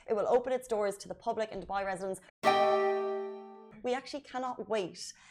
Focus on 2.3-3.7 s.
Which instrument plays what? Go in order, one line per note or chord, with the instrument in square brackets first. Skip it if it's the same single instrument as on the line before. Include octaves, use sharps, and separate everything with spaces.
[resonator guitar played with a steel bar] A3 G4 D#5 G5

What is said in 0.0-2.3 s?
It will open its doors to the public and Dubai residents.